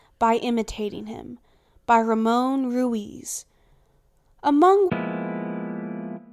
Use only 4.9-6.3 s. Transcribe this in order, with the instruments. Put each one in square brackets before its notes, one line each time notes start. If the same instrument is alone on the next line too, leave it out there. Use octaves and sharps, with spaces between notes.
[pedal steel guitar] F3 G#3 A#3 B3 E4